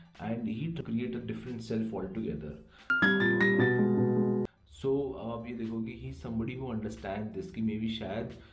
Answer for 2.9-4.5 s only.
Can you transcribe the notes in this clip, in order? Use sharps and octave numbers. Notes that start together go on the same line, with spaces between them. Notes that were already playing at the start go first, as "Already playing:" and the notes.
Already playing: F6
G3 G#6
A#2 A6
G3 A#6
B2 A6
G#3
B2
G#3